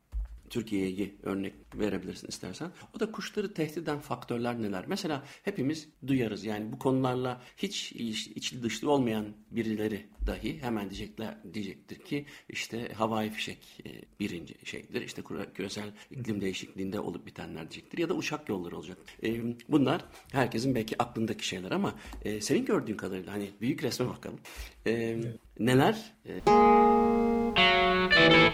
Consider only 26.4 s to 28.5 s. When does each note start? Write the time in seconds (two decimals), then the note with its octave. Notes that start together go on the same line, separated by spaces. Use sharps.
26.47 G#3 A#3
27.58 F#3 F5
28.12 D#2 E3 D5 E5
28.31 E4 A4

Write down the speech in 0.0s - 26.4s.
Türkiye'yi örnek verebilirsin istersen. O da kuşları tehdit eden faktörler neler? Mesela hepimiz duyarız yani bu konularla hiç içli dışlı olmayan birileri dahi hemen diyecekler diyecektir ki işte havai fişek e, birinci şeydir. İşte küresel iklim değişikliğinde olup bitenler diyecektir ya da uçak yolları olacak. E, bunlar herkesin belki aklındaki şeyler ama e, senin gördüğün kadarıyla hani büyük resme bakalım. Neler